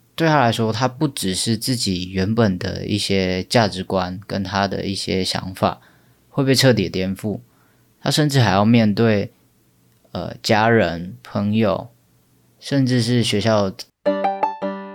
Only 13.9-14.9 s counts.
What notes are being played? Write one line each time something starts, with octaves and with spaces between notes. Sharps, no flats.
G3 D4 D5
G5
A5
G3 D4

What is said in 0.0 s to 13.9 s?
对他来说，他不只是自己原本的一些价值观跟他的一些想法会被彻底颠覆，他甚至还要面对。呃，家人、朋友，甚至是学校